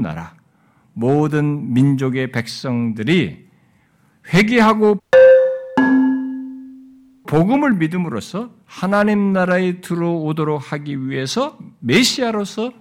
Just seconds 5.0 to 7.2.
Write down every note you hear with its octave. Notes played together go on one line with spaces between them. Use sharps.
C5
C4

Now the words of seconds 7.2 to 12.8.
복음을 믿음으로써 하나님 나라에 들어오도록 하기 위해서 메시아로서